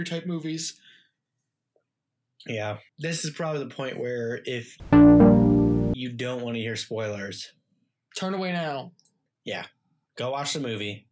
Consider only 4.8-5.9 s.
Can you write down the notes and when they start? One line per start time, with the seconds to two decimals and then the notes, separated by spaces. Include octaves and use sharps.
4.92 A#1 D4
5.19 A#2 G3 A#3